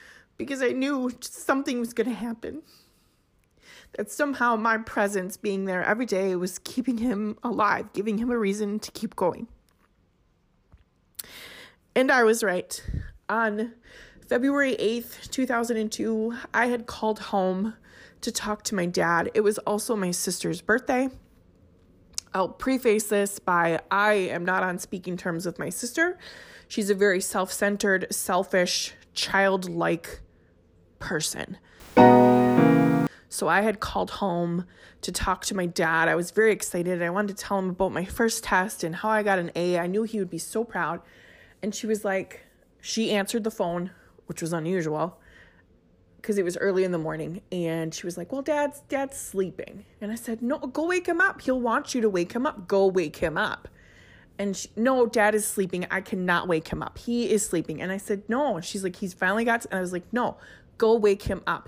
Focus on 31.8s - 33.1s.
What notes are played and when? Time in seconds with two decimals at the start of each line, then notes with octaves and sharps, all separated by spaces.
31.97 B2 G#3 B3 F#5 A#5
32.57 C#3 E3 A#3